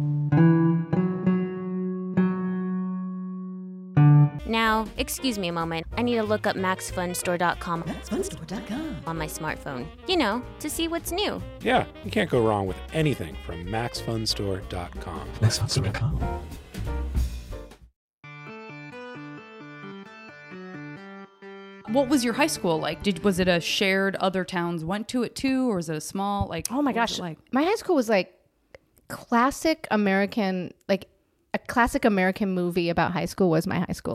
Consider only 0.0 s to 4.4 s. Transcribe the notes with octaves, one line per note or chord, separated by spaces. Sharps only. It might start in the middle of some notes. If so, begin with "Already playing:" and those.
Already playing: D3
D3
E3
E3
F#3
F#3
F#3
D3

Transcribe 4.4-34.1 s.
Now, excuse me a moment. I need to look up maxfunstore.com MaxFunStore.com. on my smartphone. You know, to see what's new. Yeah, you can't go wrong with anything from maxfunstore.com. MaxFunStore.com. What was your high school like? Did was it a shared other towns went to it too, or was it a small like? Oh my gosh. like My high school was like classic American, like a classic American movie about high school was my high school.